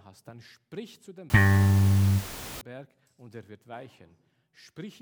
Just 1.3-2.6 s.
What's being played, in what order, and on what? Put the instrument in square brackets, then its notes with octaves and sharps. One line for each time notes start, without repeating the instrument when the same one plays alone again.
[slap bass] G2